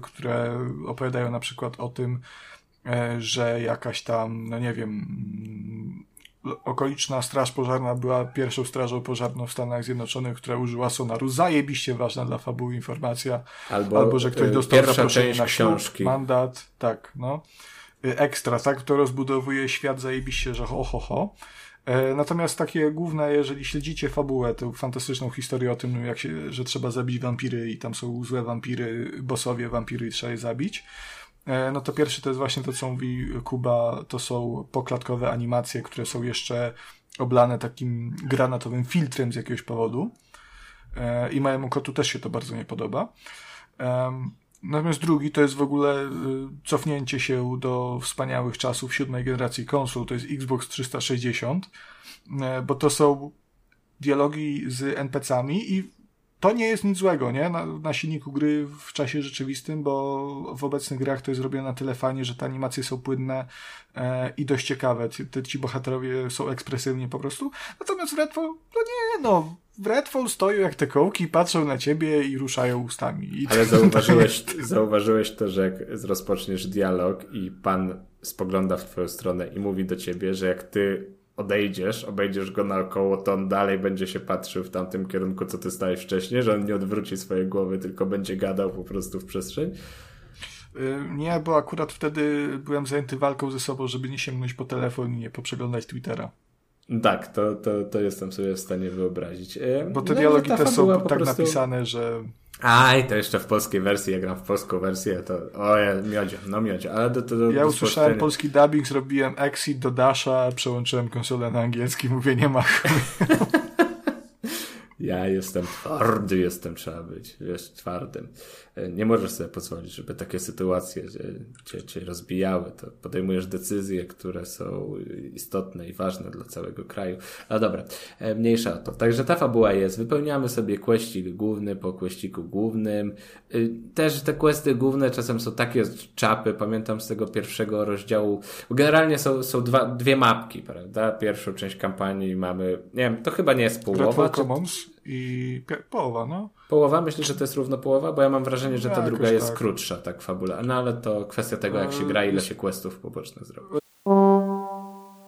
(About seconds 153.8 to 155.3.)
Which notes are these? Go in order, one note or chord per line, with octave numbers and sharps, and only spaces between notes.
G3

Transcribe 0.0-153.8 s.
które opowiadają na przykład o tym, że jakaś tam, no nie wiem, mm, okoliczna straż pożarna była pierwszą strażą pożarną w Stanach Zjednoczonych, która użyła sonaru. Zajebiście ważna dla fabuły informacja. Albo, albo że ktoś dostał zaproszenie na książki. Mandat, tak, no. Ekstra, tak? To rozbudowuje świat zajebiście, że ho, ho, ho. E, natomiast takie główne, jeżeli śledzicie fabułę, tę fantastyczną historię o tym, jak się, że trzeba zabić wampiry i tam są złe wampiry, bossowie wampiry i trzeba je zabić, e, no to pierwszy to jest właśnie to, co mówi Kuba, to są poklatkowe animacje, które są jeszcze oblane takim granatowym filtrem z jakiegoś powodu. E, I mojemu kotu też się to bardzo nie podoba. Natomiast drugi to jest w ogóle y, cofnięcie się do wspaniałych czasów siódmej generacji konsol, to jest Xbox 360, e, bo to są dialogi z NPC-ami i to nie jest nic złego, nie? Na, na silniku gry w czasie rzeczywistym, bo w obecnych grach to jest robione na tyle fajnie, że te animacje są płynne e, i dość ciekawe. Ci, ci bohaterowie są ekspresywni po prostu. Natomiast w Redfall, no nie, no, w Redfall stoją jak te kołki, patrzą na ciebie i ruszają ustami. I Ale zauważyłeś, zauważyłeś to, że jak rozpoczniesz dialog i pan spogląda w twoją stronę i mówi do ciebie, że jak ty odejdziesz, obejdziesz go naokoło, to on dalej będzie się patrzył w tamtym kierunku, co ty stałeś wcześniej, że on nie odwróci swojej głowy, tylko będzie gadał po prostu w przestrzeń? Y, nie, bo akurat wtedy byłem zajęty walką ze sobą, żeby nie sięgnąć po telefon i nie poprzeglądać Twittera. Tak, to, to, to jestem sobie w stanie wyobrazić. Y, bo te no, dialogi też są tak prostu... napisane, że Aj, to jeszcze w polskiej wersji, ja gram w polską wersję, to oje, miodzie, no miodzie, ale do, do, do Ja usłyszałem polski dubbing, zrobiłem exit do Dasha, przełączyłem konsolę na angielski, mówię nie ma Ja jestem twardy, jestem, trzeba być, wiesz, twardym. Nie możesz sobie pozwolić, żeby takie sytuacje cię, cię rozbijały. To podejmujesz decyzje, które są istotne i ważne dla całego kraju. No dobra, e, mniejsza o to. Także ta fabuła jest. Wypełniamy sobie questik główny po questiku głównym. E, też te questy główne czasem są takie czapy. Pamiętam z tego pierwszego rozdziału. Generalnie są, są dwa, dwie mapki, prawda? Pierwszą część kampanii mamy, nie wiem, to chyba nie jest połowa. Czy i połowa, no. Połowa? Myślę, że to jest równo połowa, bo ja mam wrażenie, że ta druga jest tak. krótsza, tak fabula. No ale to kwestia tego, jak się gra, ile się questów pobocznych zrobi.